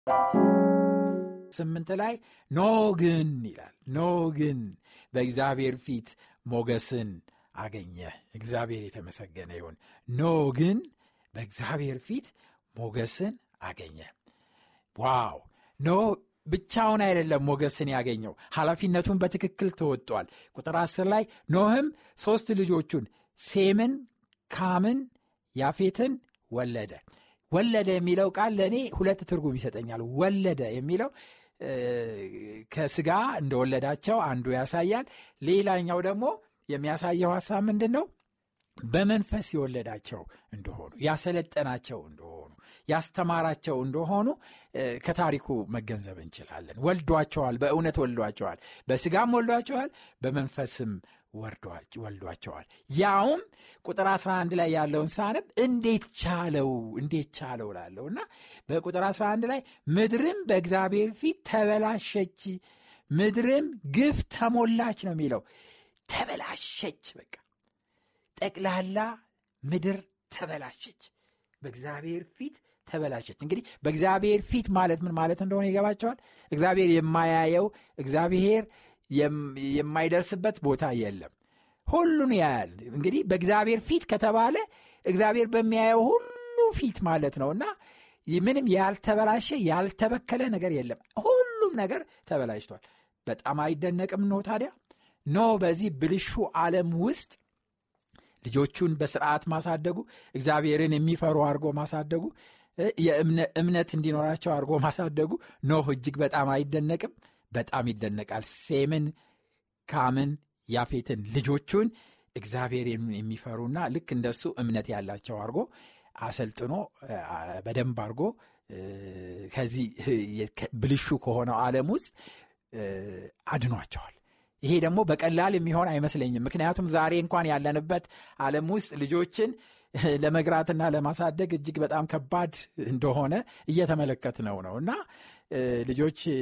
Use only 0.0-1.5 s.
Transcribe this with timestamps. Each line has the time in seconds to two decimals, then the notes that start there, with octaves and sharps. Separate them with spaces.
0.07 C5 E5 F5 G5 B5 D6
0.33 F#3 G#3 C#4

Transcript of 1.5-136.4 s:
ስምንት ላይ ኖህ ግን ይላል ኖህ ግን በእግዚአብሔር ፊት ሞገስን አገኘ። እግዚአብሔር የተመሰገነ ይሁን። ኖህ ግን በእግዚአብሔር ፊት ሞገስን አገኘ። Wow! ኖህ ብቻውን አይደለም ሞገስን ያገኘው፣ ኃላፊነቱን በትክክል ተወጧል። ቁጥር አስር ላይ ኖህም ሦስት ልጆቹን ሴምን፣ ካምን፣ ያፌትን ወለደ። ወለደ የሚለው ቃል ለእኔ ሁለት ትርጉም ይሰጠኛል። ወለደ የሚለው ከስጋ እንደወለዳቸው አንዱ ያሳያል። ሌላኛው ደግሞ የሚያሳየው ሐሳብ ምንድን ነው? በመንፈስ የወለዳቸው እንደሆኑ ያሰለጠናቸው እንደሆኑ ያስተማራቸው እንደሆኑ ከታሪኩ መገንዘብ እንችላለን። ወልዷቸዋል፣ በእውነት ወልዷቸዋል። በስጋም ወልዷቸዋል፣ በመንፈስም ወልዷቸዋል። ያውም ቁጥር 11 ላይ ያለውን ሳነብ እንዴት ቻለው እንዴት ቻለው ላለው እና በቁጥር 11 ላይ ምድርም በእግዚአብሔር ፊት ተበላሸች፣ ምድርም ግፍ ተሞላች ነው የሚለው ተበላሸች። በቃ ጠቅላላ ምድር ተበላሸች፣ በእግዚአብሔር ፊት ተበላሸች። እንግዲህ በእግዚአብሔር ፊት ማለት ምን ማለት እንደሆነ ይገባቸዋል። እግዚአብሔር የማያየው እግዚአብሔር የማይደርስበት ቦታ የለም። ሁሉን ያያል። እንግዲህ በእግዚአብሔር ፊት ከተባለ እግዚአብሔር በሚያየው ሁሉ ፊት ማለት ነው እና ምንም ያልተበላሸ ያልተበከለ ነገር የለም። ሁሉም ነገር ተበላሽቷል። በጣም አይደነቅም ኖህ ታዲያ ኖህ በዚህ ብልሹ ዓለም ውስጥ ልጆቹን በስርዓት ማሳደጉ እግዚአብሔርን የሚፈሩ አድርጎ ማሳደጉ የእምነት እንዲኖራቸው አድርጎ ማሳደጉ ኖህ እጅግ በጣም አይደነቅም። በጣም ይደነቃል። ሴምን ካምን ያፌትን ልጆቹን እግዚአብሔር የሚፈሩና ልክ እንደሱ እምነት ያላቸው አድርጎ አሰልጥኖ በደንብ አድርጎ ከዚህ ብልሹ ከሆነው ዓለም ውስጥ አድኗቸዋል ይሄ ደግሞ በቀላል የሚሆን አይመስለኝም። ምክንያቱም ዛሬ እንኳን ያለንበት ዓለም ውስጥ ልጆችን ለመግራትና ለማሳደግ እጅግ በጣም ከባድ እንደሆነ እየተመለከት ነው ነው እና ልጆች